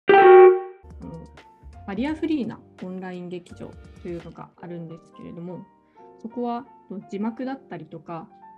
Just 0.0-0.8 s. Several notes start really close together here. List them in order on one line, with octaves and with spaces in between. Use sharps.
G4 G5 A4 F#4 A#4